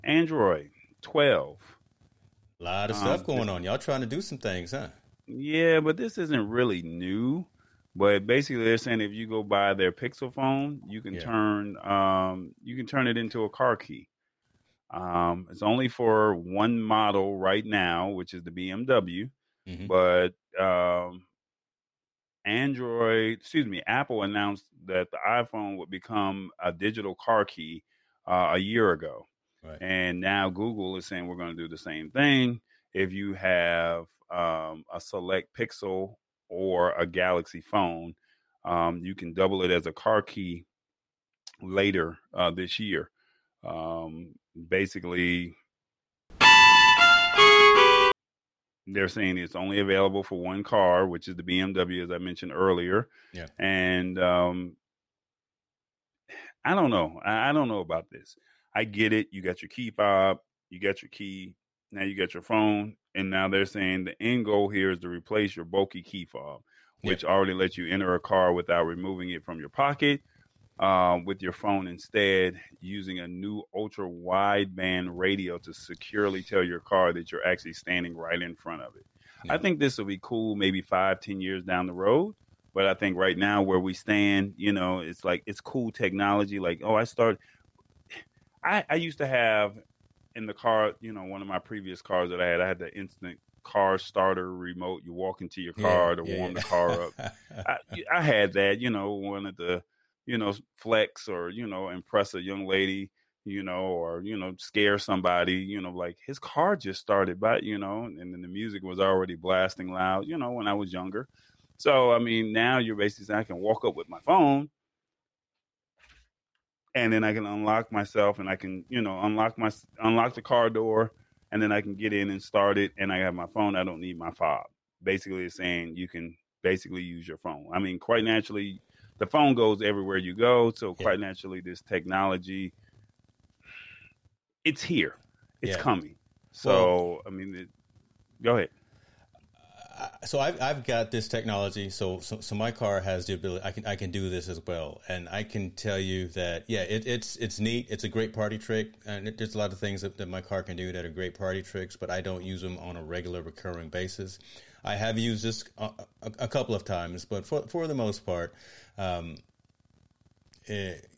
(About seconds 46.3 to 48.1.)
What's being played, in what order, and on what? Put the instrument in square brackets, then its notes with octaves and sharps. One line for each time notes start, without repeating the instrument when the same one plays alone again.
[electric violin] A5 B5
F5
G#4 C#6
G4 B4